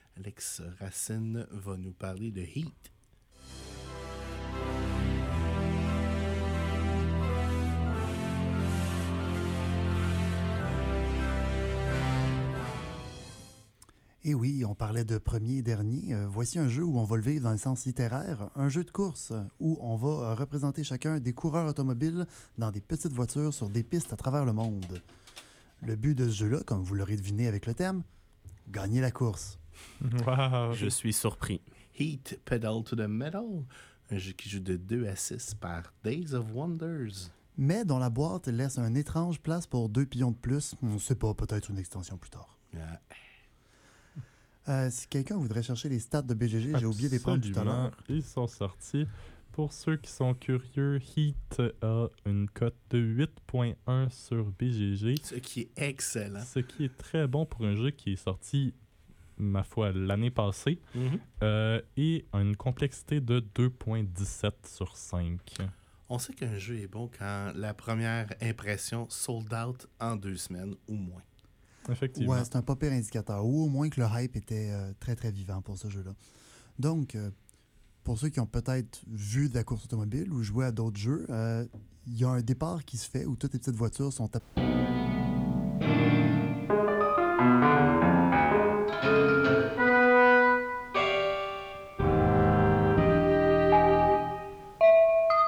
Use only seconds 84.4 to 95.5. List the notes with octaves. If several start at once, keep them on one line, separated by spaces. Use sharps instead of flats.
B1 C3 A#3 B3 D#4 C5
D3 G3 A3
F#2 A#2 D#3 D4
G#3
D5
D#6
F4
B2
D3
E2
F2
D2
G#3
E4 F4
F2 C#3 G#3 F4 F#4 D#5
A#3
A#4
A2 C3 D5
B3 B4
G4 C#5 D5 E5 F5
E1 D#2 G#2 G4
E1 E3 D4 D#5
G#5
E5
D#6